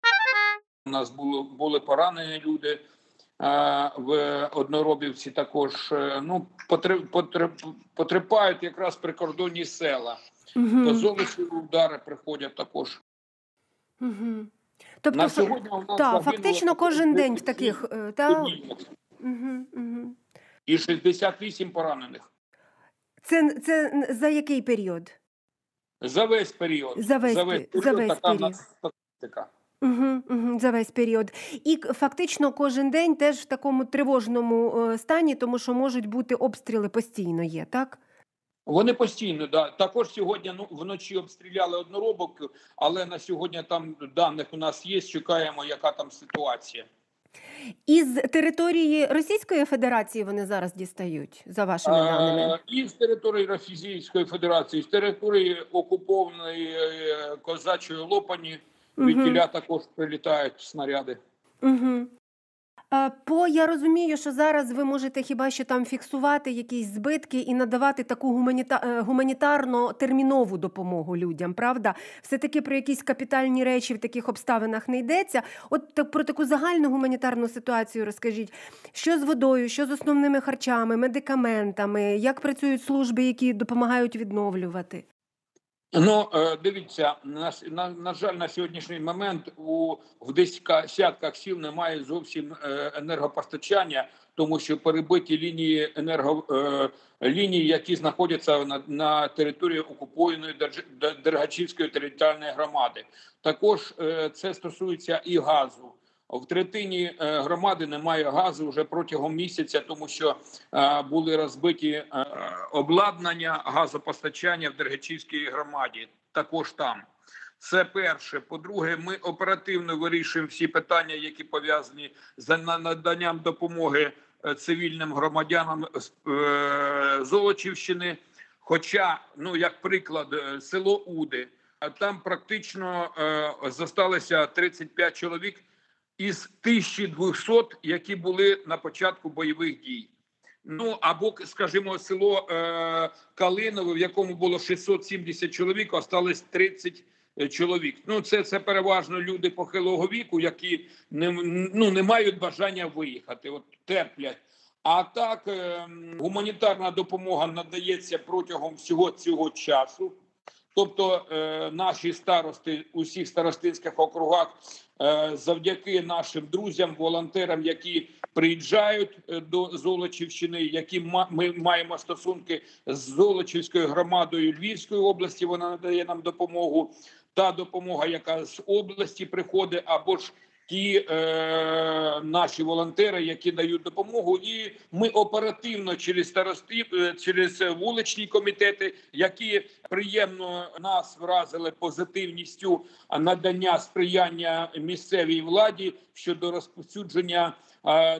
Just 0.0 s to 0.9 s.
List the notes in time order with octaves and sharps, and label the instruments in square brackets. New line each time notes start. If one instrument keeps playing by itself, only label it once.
[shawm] A#4
G5
A5
C5
G#4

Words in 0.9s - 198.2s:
нас було були поранені люди в Одноробівці. Також е, ну потрапляють якраз прикордонні села. Угу. До золоті удари приходять також. Угу. Тобто, На сьогодні у нас та, фактично кожен день в таких е, та... Угу, угу. і 68 поранених. Це, Це за який період? За весь період. За весь, за весь період, за весь така період. статистика. Угу, угу, За весь період. І фактично кожен день теж в такому тривожному е, стані, тому що можуть бути обстріли постійно є, так? Вони постійно, да. Також сьогодні ну, вночі обстріляли одноробок, але на сьогодні там даних у нас є. Чекаємо, яка там ситуація. Із території Російської Федерації вони зараз дістають за вашими даними? Із території Російської Федерації, з території окупованої е, козачої Лопані від тіля також прилітають снаряди. Угу. По я розумію, що зараз ви можете хіба що там фіксувати якісь збитки і надавати таку гуманіта... Е, гуманітарно термінову допомогу людям, правда? Все-таки про якісь капітальні речі в таких обставинах не йдеться. От так про таку загальну гуманітарну ситуацію розкажіть, що з водою, що з основними харчами, медикаментами, як працюють служби, які допомагають відновлювати. Ну е, дивіться, на на, на жаль, на сьогоднішній момент у в десятках сіл немає зовсім е, енергопостачання, тому що перебиті лінії енерго е, лінії, які знаходяться на на території окупованої Дергачівської територіальної громади. Також це стосується і газу. В третині е, громади немає газу вже протягом місяця, тому що е, були розбиті е, обладнання газопостачання в Дергачівській громаді. Також там це перше. По-друге, ми оперативно вирішуємо всі питання, які пов'язані з наданням допомоги цивільним громадянам Золочівщини. Хоча, ну як приклад, село Уди, там практично зосталося 35 чоловік із 1200, які були на початку бойових дій. Ну або, скажімо, село е, Калинове, в якому було 670 чоловік, осталось 30 е, чоловік. Ну, це це переважно люди похилого віку, які не ну, не мають бажання виїхати, от терплять. А так, е, гуманітарна допомога надається протягом всього цього часу. Тобто е, наші старости у всіх старостинських округах е, завдяки нашим друзям, волонтерам, які приїжджають е, до Золочівщини, які ми маємо стосунки з Золочівською громадою Львівської області. Вона надає нам допомогу. Та допомога, яка з області приходить, або ж ті е, наші волонтери, які дають допомогу, і ми оперативно через старости, е, через вуличні комітети, які приємно нас вразили позитивністю надання сприяння місцевій владі щодо розповсюдження е,